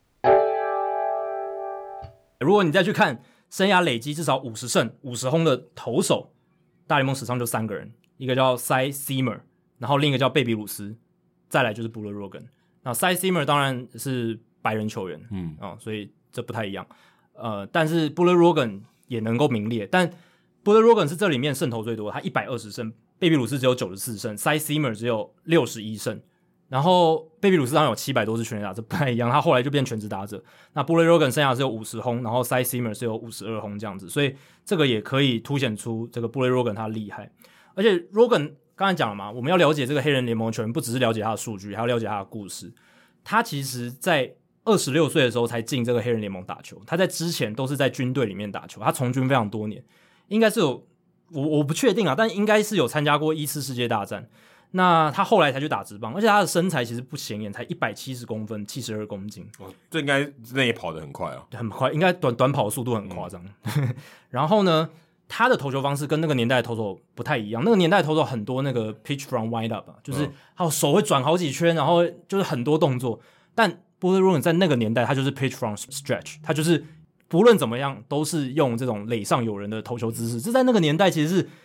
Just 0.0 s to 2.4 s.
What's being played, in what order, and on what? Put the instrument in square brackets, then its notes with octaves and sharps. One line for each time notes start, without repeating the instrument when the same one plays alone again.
[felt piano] G4 A4 D5 E5 G5 G#5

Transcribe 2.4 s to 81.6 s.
如果你再去看生涯累积至少五十胜、五十轰的投手。大联盟史上就三个人，一个叫 Cy Seamer，然后另一个叫贝比鲁斯，再来就是 Buller Rogan。那 Cy Seamer 当然是白人球员，嗯啊、哦，所以这不太一样。呃，但是 Buller Rogan 也能够名列，但 Buller Rogan 是这里面胜投最多，他一百二十胜，贝比鲁斯只有九十四胜，Cy Seamer 只有六十一胜。然后贝比鲁斯当然有七百多次全垒打，这不太一样。他后来就变全职打者。那布雷罗根生涯是有五十轰，然后 Cy Seamer 是有五十二轰这样子，所以这个也可以凸显出这个布雷罗根他厉害。而且 Rogan 刚才讲了嘛，我们要了解这个黑人联盟球员，不只是了解他的数据，还要了解他的故事。他其实，在二十六岁的时候才进这个黑人联盟打球，他在之前都是在军队里面打球，他从军非常多年，应该是有我我不确定啊，但应该是有参加过一次世界大战。那他后来才去打直棒，而且他的身材其实不显眼，才一百七十公分，七十二公斤。哦，这应该那也跑得很快啊，很快，应该短短跑速度很夸张。嗯、然后呢，他的投球方式跟那个年代的投手不太一样。那个年代的投手很多那个 pitch from wind up，就是他手会转好几圈，然后就是很多动作。但 Bullet Rogan 在那个年代，他就是 pitch from stretch，他就是 不论怎么样都是用这种垒上有人的投球姿势。这在那个年代其实是